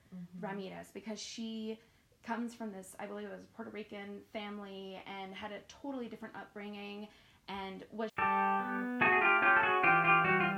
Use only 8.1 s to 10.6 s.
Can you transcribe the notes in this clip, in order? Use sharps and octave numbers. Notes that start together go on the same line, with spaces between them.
G3 G4 A4
B3
A3 F#4 G#4
G#4
F4 G4
C#4 F4 G4
A4
F#4 G#4
E3 F4 G4
F4 G4
G3 F#4
F4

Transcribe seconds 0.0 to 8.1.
Mm-hmm. Ramirez because she comes from this, I believe it was a Puerto Rican family and had a totally different upbringing. And was